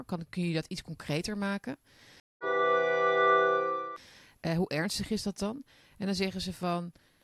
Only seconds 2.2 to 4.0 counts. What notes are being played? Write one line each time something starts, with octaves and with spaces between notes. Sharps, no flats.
C3 E3 G4 B4 F#5 D6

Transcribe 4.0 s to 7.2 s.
Uh, hoe ernstig is dat dan? En dan zeggen ze van